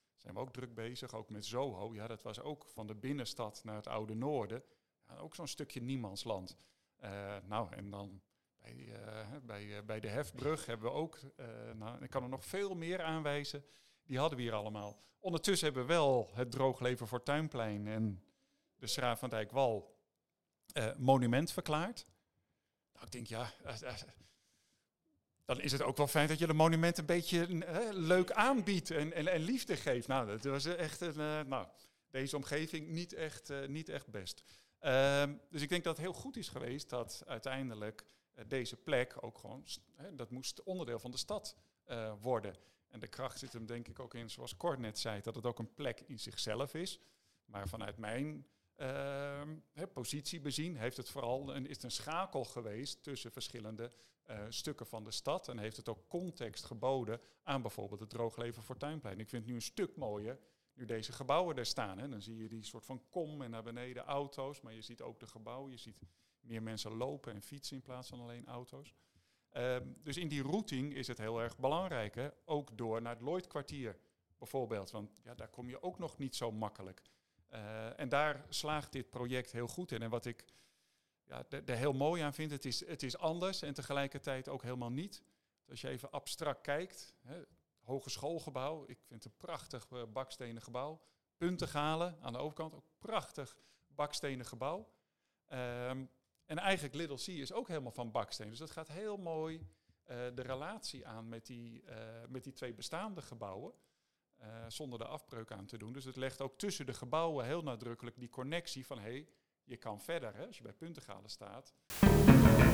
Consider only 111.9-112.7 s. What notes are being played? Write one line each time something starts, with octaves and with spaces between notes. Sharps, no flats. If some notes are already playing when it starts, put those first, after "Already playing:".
D1 G3
C3 D#3 E3 A#3
D#1 C#2
A1 C3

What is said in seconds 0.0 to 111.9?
Zijn we ook druk bezig, ook met Zoho. Ja, dat was ook van de binnenstad naar het oude noorden. Ja, ook zo'n stukje niemandsland. Uh, nou, en dan bij, bij, bij de Hefbrug hebben we ook, nou, ik kan er nog veel meer aanwijzen, die hadden we hier allemaal. Ondertussen hebben we wel het Droogleven voor Tuinplein en de Schraaf van Dijkwal monument verklaard. Nou, ik denk, ja, dan is het ook wel fijn dat je de monument een beetje leuk aanbiedt en, en, liefde geeft. Nou, dat was echt, een, nou, deze omgeving niet echt, niet echt best. Um, dus ik denk dat het heel goed is geweest dat uiteindelijk deze plek ook gewoon, dat moest onderdeel van de stad worden. En de kracht zit hem denk ik ook in, zoals Cor net zei, dat het ook een plek in zichzelf is. Maar vanuit mijn uh, positie bezien heeft het vooral een, is een schakel geweest tussen verschillende uh, stukken van de stad. En heeft het ook context geboden aan bijvoorbeeld het Droogleven Fortuinplein. Ik vind het nu een stuk mooier nu deze gebouwen er staan. Hè, dan zie je die soort van kom en naar beneden auto's. Maar je ziet ook de gebouwen. Je ziet meer mensen lopen en fietsen in plaats van alleen auto's. Um, dus in die routing is het heel erg belangrijk. Ook door naar het Lloydkwartier bijvoorbeeld. Want ja, daar kom je ook nog niet zo makkelijk. Uh, en daar slaagt dit project heel goed in. En wat ik ja, er heel mooi aan vind, het is, het is anders en tegelijkertijd ook helemaal niet. Als je even abstract kijkt, hè, hogeschoolgebouw. Ik vind het een prachtig uh, bakstenen gebouw. Puntengalen aan de overkant, ook prachtig bakstenen gebouw. Um, en eigenlijk Little C is ook helemaal van baksteen. Dus dat gaat heel mooi uh, de relatie aan met die, met die twee bestaande gebouwen. Zonder de afbreuk aan te doen. Dus het legt ook tussen de gebouwen heel nadrukkelijk die connectie van... hé, hey, je kan verder. Hè? Als je bij Puntengalen staat,